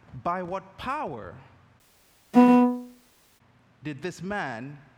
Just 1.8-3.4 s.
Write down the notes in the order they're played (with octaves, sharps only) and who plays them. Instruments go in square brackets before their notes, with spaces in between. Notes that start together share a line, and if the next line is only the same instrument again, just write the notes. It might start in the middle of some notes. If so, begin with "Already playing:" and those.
[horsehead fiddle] B3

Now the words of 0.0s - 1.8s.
by what power